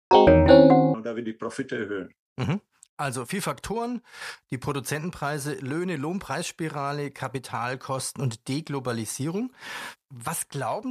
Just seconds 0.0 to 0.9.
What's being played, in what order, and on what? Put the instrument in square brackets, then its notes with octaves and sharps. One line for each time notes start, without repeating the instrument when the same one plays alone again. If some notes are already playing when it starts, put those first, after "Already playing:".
[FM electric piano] G#3 C4 F#4 [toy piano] G5 A#5
[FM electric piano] E2 D#3 [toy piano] C#5
[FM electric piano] D#3 C4 C#4 [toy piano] E4 C5
[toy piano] F#4 F#5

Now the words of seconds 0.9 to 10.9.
oder wie die Profite erhöhen. Mhm. Also vier Faktoren, die Produzentenpreise, Löhne, Lohnpreisspirale, Kapitalkosten und Deglobalisierung. Was glauben